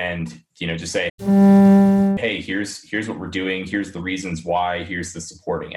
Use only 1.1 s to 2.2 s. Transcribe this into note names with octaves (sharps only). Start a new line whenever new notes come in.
G3